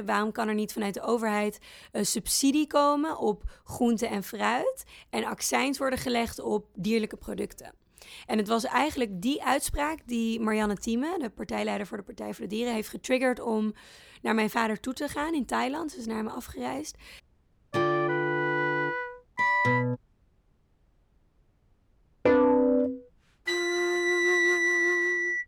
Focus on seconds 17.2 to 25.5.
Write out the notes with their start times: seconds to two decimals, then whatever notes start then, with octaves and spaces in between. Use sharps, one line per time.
17.74 D3 F4 D5 G5
18.09 B4
19.39 D5 B5
19.65 B2
22.25 C4 D4 B4
23.47 F4 B6